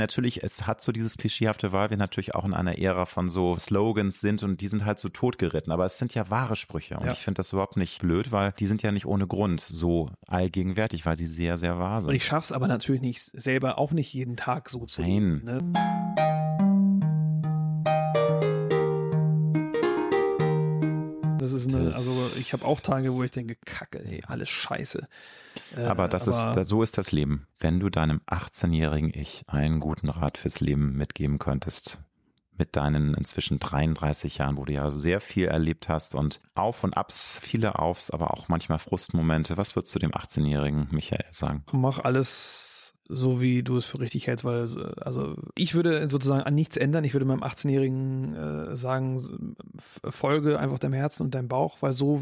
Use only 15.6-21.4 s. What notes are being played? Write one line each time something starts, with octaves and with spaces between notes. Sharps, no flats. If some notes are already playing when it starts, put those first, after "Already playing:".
Already playing: F3
G#3 F5 G#5
D#3 D#5 G5
G3
D#3
D#3
D#3 D#5 G5
A#4 D5
D#3
G#4 C5
D#3 G4 A#4
D#3
D#4
A#4
F4 G#4
D#4
G4 A#4
D#3 G4 A#4
D#4
D#3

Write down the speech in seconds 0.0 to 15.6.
Natürlich, es hat so dieses klischeehafte, weil wir natürlich auch in einer Ära von so Slogans sind und die sind halt so totgeritten. Aber es sind ja wahre Sprüche und ja. ich finde das überhaupt nicht blöd, weil die sind ja nicht ohne Grund so allgegenwärtig, weil sie sehr, sehr wahr sind. Und ich schaff's aber natürlich nicht selber auch nicht jeden Tag so zu Nein. Ne?